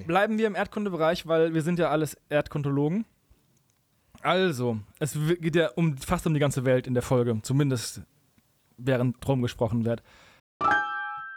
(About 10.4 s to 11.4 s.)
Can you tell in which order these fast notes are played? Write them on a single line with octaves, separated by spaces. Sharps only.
D6 E6 G#5 G6